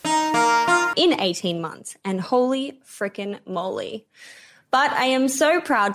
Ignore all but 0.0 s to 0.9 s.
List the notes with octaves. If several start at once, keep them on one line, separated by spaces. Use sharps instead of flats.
D#4
A#3
F4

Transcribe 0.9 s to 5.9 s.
in 18 months. And holy frickin' moly. But I am so proud